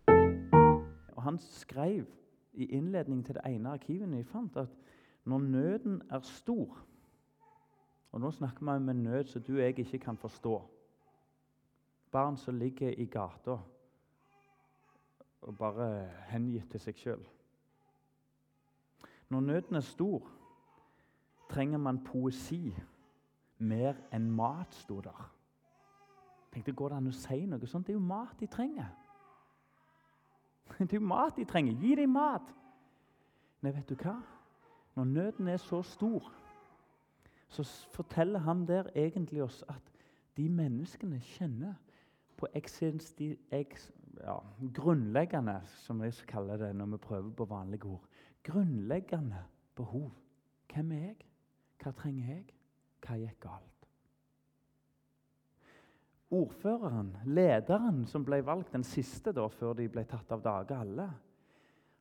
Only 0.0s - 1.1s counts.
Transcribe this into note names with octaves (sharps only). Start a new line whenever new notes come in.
F1 A4
D#2 D#3 A#4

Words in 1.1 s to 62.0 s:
Og han skrev i innledningen til det ene arkivet de fant, at når nøden er stor Og nå snakker vi om en nød som du og jeg ikke kan forstå. Barn som ligger i gata og bare hengitt til seg sjøl. Når nøden er stor, trenger man poesi mer enn mat, sto der tenkte, Går det an å si noe sånt? Det er jo mat de trenger. Det er jo mat de trenger. Gi dem mat! Nei, vet du hva? Når nøden er så stor, så forteller han der egentlig oss at de menneskene kjenner på eksisti, eks, ja, grunnleggende, som vi kaller det når vi prøver på vanlige ord, grunnleggende behov. Hvem er jeg? Hva trenger jeg? Hva gikk galt? Ordføreren, lederen som ble valgt, den siste da, før de ble tatt av dage alle,